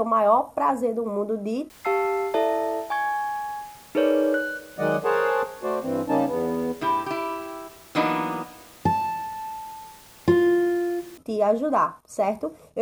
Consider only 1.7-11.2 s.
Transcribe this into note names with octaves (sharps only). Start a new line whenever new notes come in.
G4 F5 A5 E6 C7
E4 A4 D5 E5 A5
G#5 C#6 G#6
D#4 G#4 A#4 B4 C#5 D5
F#6
D#3 F#3 G#3 D5 D#5 F#5
G#4 A#4 C5 C#5 F#5 A5
A3 F#4 C5 D5
G2 E3 C4
C#3 G3 A#3 C#4 D#4 A5
E2 B3
A2 E4 G4
E4 G4
E3 F#3 A#3 B3 D4 D#4
A5
F4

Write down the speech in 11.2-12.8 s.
te ajudar, certo? Eu